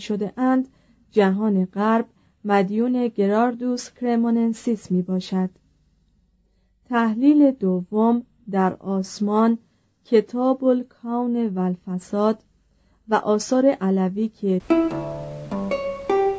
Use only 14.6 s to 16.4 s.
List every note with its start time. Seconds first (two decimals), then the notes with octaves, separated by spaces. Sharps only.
14.70 E4
14.91 D2
15.51 G2
15.71 C#5
16.10 G4